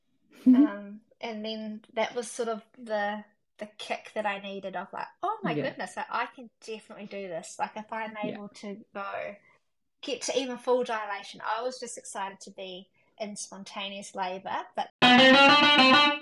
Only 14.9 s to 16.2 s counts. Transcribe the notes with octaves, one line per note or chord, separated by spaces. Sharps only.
B3
C4
C#4
D4
D4
C4
D4